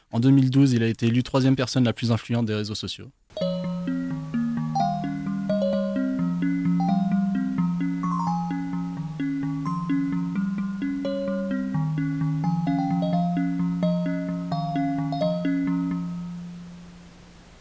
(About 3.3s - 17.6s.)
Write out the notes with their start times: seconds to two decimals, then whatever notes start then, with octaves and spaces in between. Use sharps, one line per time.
3.37 D#5
3.41 F3 C#5
3.64 F3
3.87 C4
4.10 D#3
4.34 A#3
4.57 D#3
4.75 G5
4.80 G3 F5
5.04 C#4
5.26 G3
5.49 G3 D#5
5.62 C#5
5.73 G3 D#5
5.96 C4
6.19 F3
6.42 C#4
6.65 F3
6.80 G5
6.88 G3 F5
7.12 G3
7.35 C4
7.58 F3
7.81 C#4
8.03 F3 C#6
8.11 C6
8.19 A#5
8.27 F3 G#5
8.51 C#4
8.73 F3
8.97 D#3
9.20 C#4
9.43 D#3
9.66 F3 C6
9.90 C#4
10.12 F3
10.35 G3
10.58 G3
10.82 C#4
11.05 G3 C#5
11.28 G3
11.51 C4
11.74 D#3
11.98 C#4
12.21 D#3
12.44 F3 G#5
12.67 C#4 F5
12.79 G5
12.90 F3
13.02 D#5
13.13 F3 F5
13.37 C#4
13.59 F3
13.83 F3 D#5
14.06 C#4
14.28 F3
14.52 D#3 F5
14.76 C#4
14.98 D#3
15.12 F5
15.21 F3 D#5
15.45 C#4
15.67 F3
15.91 F3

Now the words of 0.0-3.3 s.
En 2012, il a été élu troisième personne la plus influente des réseaux sociaux.